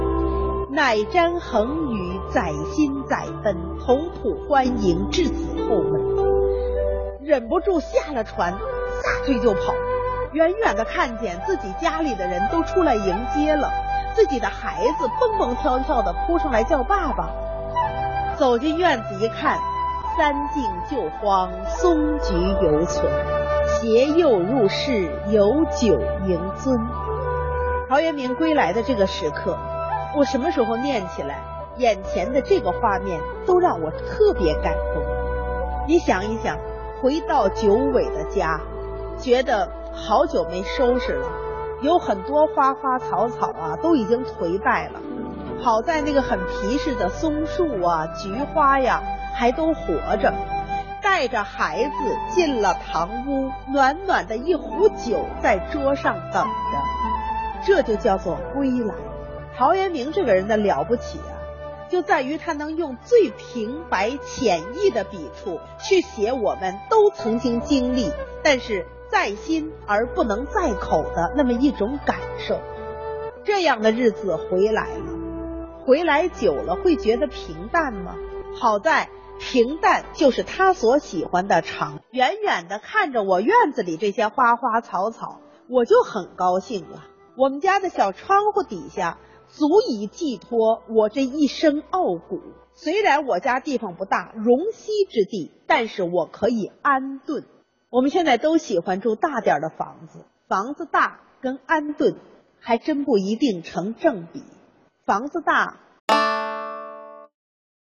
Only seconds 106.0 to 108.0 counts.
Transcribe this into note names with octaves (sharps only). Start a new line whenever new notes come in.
A3 D4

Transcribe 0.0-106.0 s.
乃瞻横宇，载心载奔，同仆欢迎，至子后门，忍不住下了船。”撒腿就跑，远远的看见自己家里的人都出来迎接了，自己的孩子蹦蹦跳跳的扑上来叫爸爸。走进院子一看，三径旧荒，松菊犹存，携幼入室，有酒迎尊。陶渊明归来的这个时刻，我什么时候念起来，眼前的这个画面都让我特别感动。你想一想，回到九尾的家，觉得好久没收拾了，有很多花花草草啊都已经颓败了。好在那个很皮实的松树啊、菊花呀，还都活着。带着孩子进了堂屋，暖暖的一壶酒在桌上等着，这就叫做归来。陶渊明这个人的了不起啊，就在于他能用最平白浅易的笔触去写我们都曾经经历，但是在心而不能在口的那么一种感受。这样的日子回来了，回来久了会觉得平淡吗？好在。平淡就是他所喜欢的长。远远的看着我院子里这些花花草草，我就很高兴了。我们家的小窗户底下，足以寄托我这一生傲骨。虽然我家地方不大，容膝之地，但是我可以安顿。我们现在都喜欢住大点的房子，房子大跟安顿还真不一定成正比。房子大